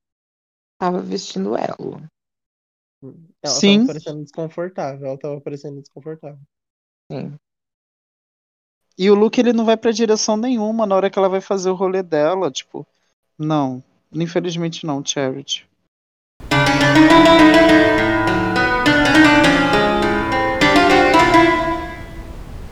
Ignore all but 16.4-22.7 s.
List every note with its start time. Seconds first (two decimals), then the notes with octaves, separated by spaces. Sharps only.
16.51 C#3 D4
16.66 C#4
16.81 C#3 D4
16.95 D#4
17.10 F#3 E4
17.25 E4
17.39 A3 D#4
17.54 E4
17.69 A2 D#4
17.98 A2
18.27 F#3
18.56 B3
18.86 B2 D4
19.05 C#4
19.14 B2 D#4
19.24 D4
19.44 F3 C#4
19.73 G#3
20.02 A2
20.32 C4
20.61 G3 D4
20.76 F4
20.90 C4 F#4
21.14 E4
21.19 A#2 F4
21.34 E4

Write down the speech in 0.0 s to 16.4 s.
estava vestindo ela. Ela Sim. tava parecendo desconfortável. Ela tava parecendo desconfortável. Sim. E o look ele não vai pra direção nenhuma na hora que ela vai fazer o rolê dela, tipo, não. Infelizmente não, Charity.